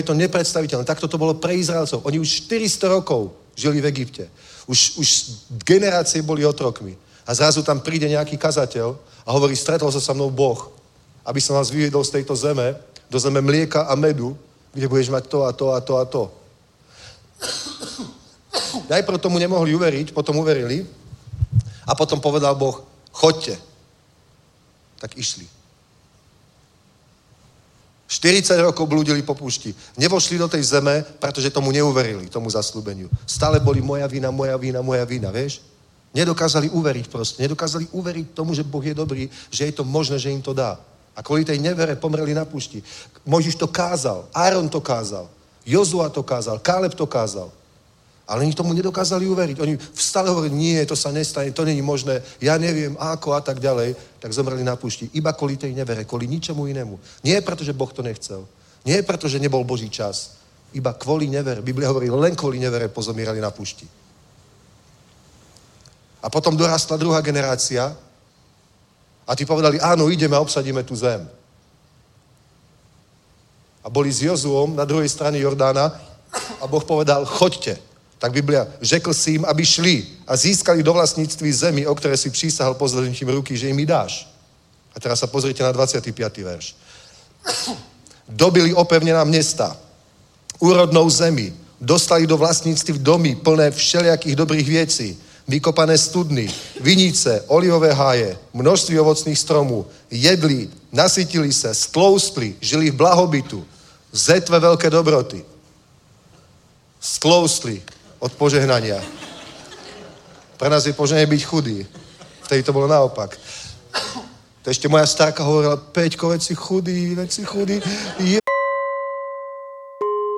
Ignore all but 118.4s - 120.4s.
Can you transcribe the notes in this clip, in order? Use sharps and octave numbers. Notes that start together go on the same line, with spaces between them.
C#5 C6 B6 C7
G#4 C6